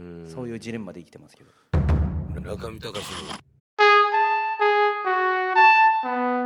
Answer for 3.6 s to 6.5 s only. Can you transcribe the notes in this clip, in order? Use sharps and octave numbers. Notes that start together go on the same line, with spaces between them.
G#4
A5
G#4
F#4
A5
B3